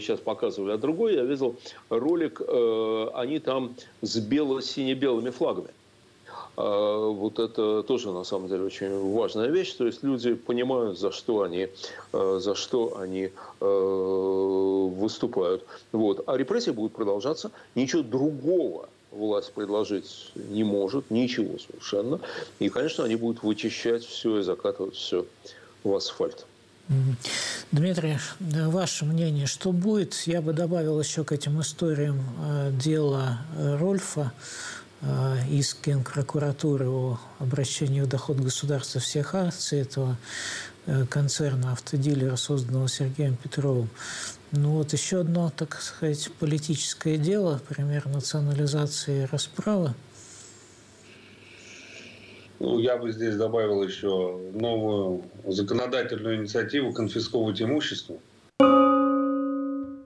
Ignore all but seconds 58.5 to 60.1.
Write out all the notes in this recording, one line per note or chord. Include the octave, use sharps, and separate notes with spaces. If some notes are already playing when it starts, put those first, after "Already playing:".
C#4 C5 D#6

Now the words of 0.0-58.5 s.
сейчас показывали, а другой, я видел ролик, они там с бело-сине-белыми флагами. А, вот это тоже на самом деле очень важная вещь. То есть люди понимают, за что они, а, за что они а, выступают. Вот. А репрессии будут продолжаться. Ничего другого власть предложить не может, ничего совершенно. И, конечно, они будут вычищать все и закатывать все в асфальт. Дмитрий, ваше мнение, что будет? Я бы добавил еще к этим историям дела Рольфа Э, иск Генпрокуратуры о обращении в доход государства всех акций этого э, концерна автодилера, созданного Сергеем Петровым. Ну вот еще одно, так сказать, политическое дело, пример национализации расправы. Ну, я бы здесь добавил еще новую законодательную инициативу конфисковывать имущество